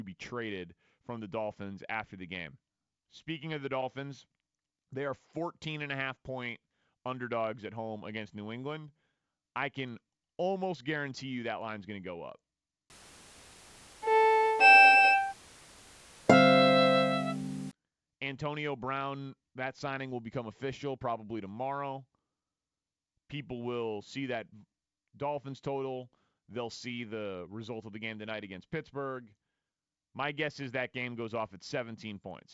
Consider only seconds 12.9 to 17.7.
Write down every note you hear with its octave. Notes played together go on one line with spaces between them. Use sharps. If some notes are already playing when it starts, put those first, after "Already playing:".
A4
G5 E7
D3 G3 C4 C5 E5 F5